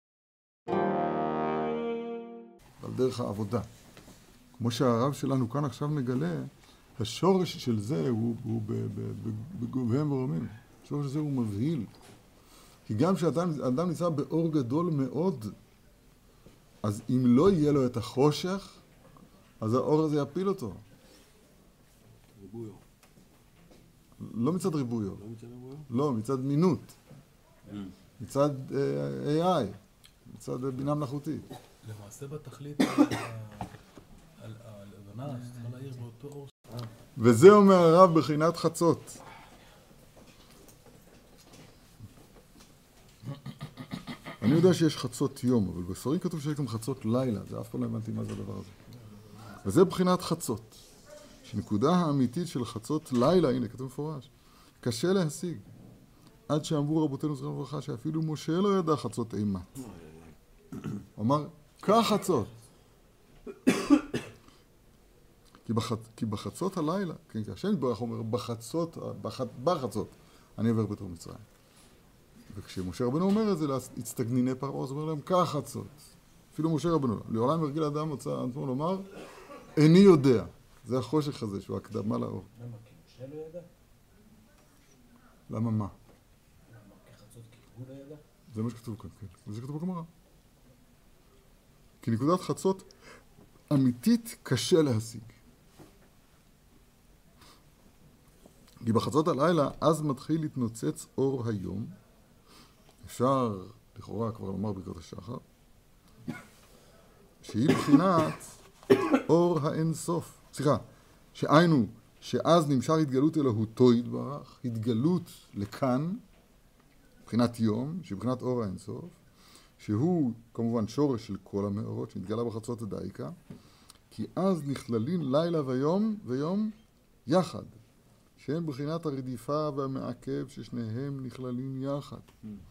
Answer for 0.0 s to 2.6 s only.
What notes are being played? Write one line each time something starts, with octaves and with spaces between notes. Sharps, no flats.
D#2 F3 G3 A#3